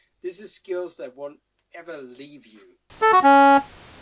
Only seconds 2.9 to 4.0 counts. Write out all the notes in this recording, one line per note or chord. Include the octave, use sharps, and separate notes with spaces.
A4
F#4
C#4